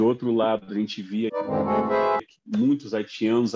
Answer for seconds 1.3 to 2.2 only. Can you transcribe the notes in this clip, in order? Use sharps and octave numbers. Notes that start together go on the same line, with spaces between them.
D#4 B4 D5
F#2 A2 D3 D#3 G#3 C4
G#3 A3 C4 F#4 G#4 A4
G#4 B4 C5 E5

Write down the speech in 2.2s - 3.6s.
que muitos haitianos,